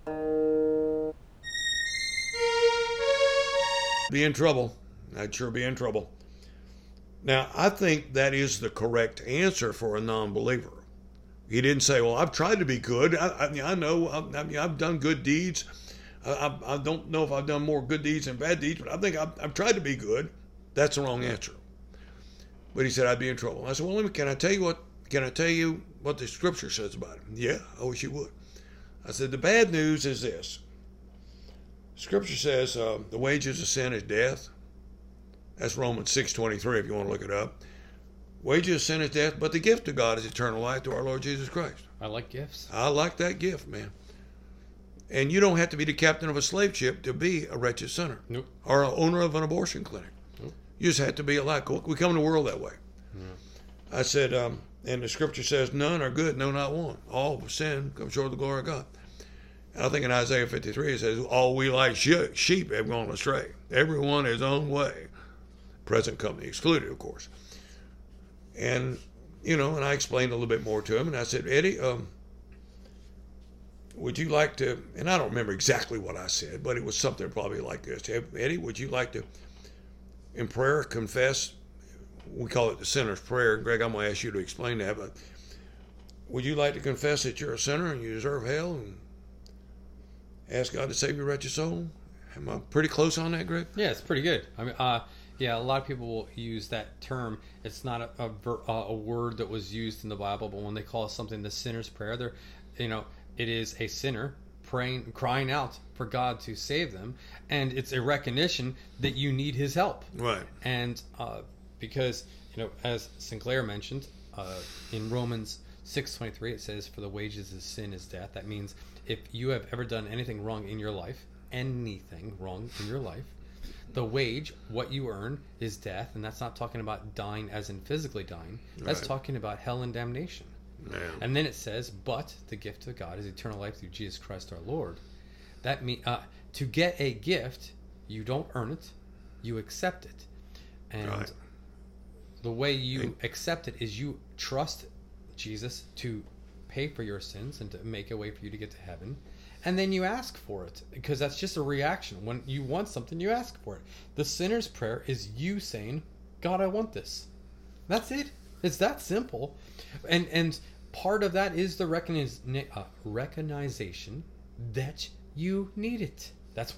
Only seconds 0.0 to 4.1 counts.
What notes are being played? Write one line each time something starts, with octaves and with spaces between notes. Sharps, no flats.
D#3
A#6
C7
A#4
C#5
A#5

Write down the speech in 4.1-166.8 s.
be in trouble. I'd sure be in trouble. Now, I think that is the correct answer for a non believer. He didn't say, Well, I've tried to be good. I, I, I know I, have done good deeds. I, I, don't know if I've done more good deeds than bad deeds, but I think I've, I've tried to be good. That's the wrong answer. But he said, I'd be in trouble. I said, Well, let me, can I tell you what? Can I tell you what the scripture says about it? Yeah, I wish you would. I said, The bad news is this Scripture says uh, the wages of sin is death. That's Romans 6.23 if you want to look it up. Wages of sin is death, but the gift of God is eternal life to our Lord Jesus Christ. I like gifts. I like that gift, man. And you don't have to be the captain of a slave ship to be a wretched sinner. Nope. Or an owner of an abortion clinic. Nope. You just have to be alive. We come in the world that way. I said, um, and the scripture says, none are good, no, not one. All sin come short of the glory of God. And I think in Isaiah 53 it says, all we like sheep have gone astray. Everyone his own way present company excluded, of course. And, you know, and I explained a little bit more to him, and I said, Eddie, um, would you like to, and I don't remember exactly what I said, but it was something probably like this Eddie, would you like to, in prayer, confess? We call it the sinner's prayer. Greg, I'm going to ask you to explain that, but would you like to confess that you're a sinner and you deserve hell and ask God to save your wretched soul? Am I pretty close on that, Greg? Yeah, it's pretty good. I mean, uh, yeah, a lot of people will use that term. It's not a, a, uh, a, word that was used in the Bible, but when they call something the sinner's prayer, they're, you know, it is a sinner praying, crying out for God to save them, and it's a recognition that you need His help. Right. And uh, because you know, as Sinclair mentioned uh, in Romans six twenty three, it says, "For the wages of sin is death." That means if you have ever done anything wrong in your life, anything wrong in your life the wage, what you earn, is death, and that's not talking about dying as in physically dying. That's right. talking about hell and damnation. And then it says, "But the gift of God is eternal life through Jesus Christ our Lord." That mean uh, to get a gift, you don't earn it, you accept it, and right. the way you and, accept it is you trust Jesus to pay for your sins and to make a way for you to get to heaven and then you ask for it because that's just a reaction. When you want something, you ask for it. The sinner's prayer is you saying, "God, I want this." That's it. It's that simple, and and part of that is the recogniz- uh, recognition that you need it. That's